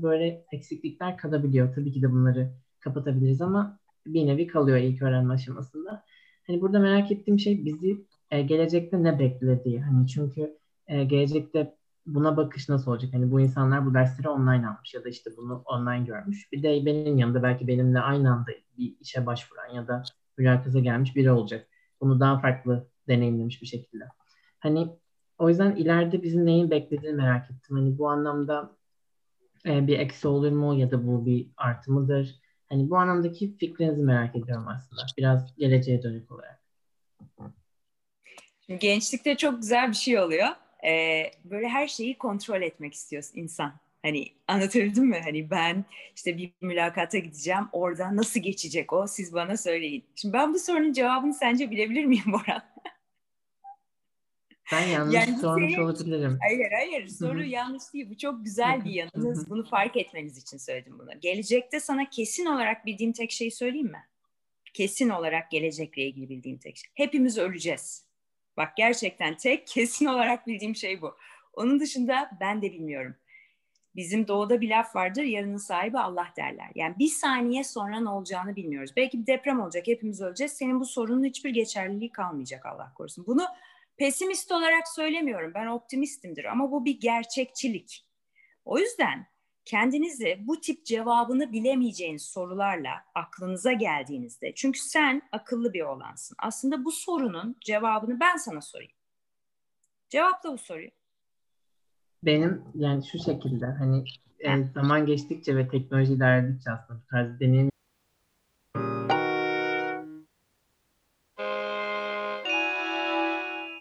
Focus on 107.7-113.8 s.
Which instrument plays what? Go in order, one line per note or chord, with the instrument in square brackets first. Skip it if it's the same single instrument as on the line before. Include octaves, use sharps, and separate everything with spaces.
[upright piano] A#2 C#3 G3 [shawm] D#6
[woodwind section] B2 F#4 F#5 [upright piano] D#3 [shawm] A#4 [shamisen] G5 A#5
[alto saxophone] G#3 [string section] C5
[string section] E4 D5 G#5 [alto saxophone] F#4 [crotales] D#7 F7